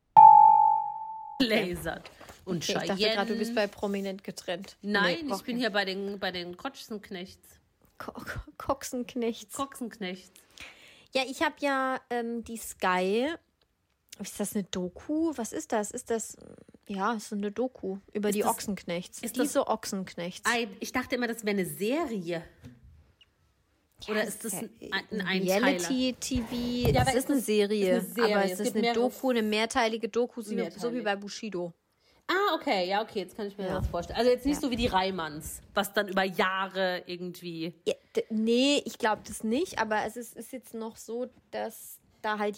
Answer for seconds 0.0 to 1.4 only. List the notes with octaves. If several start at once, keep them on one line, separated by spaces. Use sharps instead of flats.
G#5 A5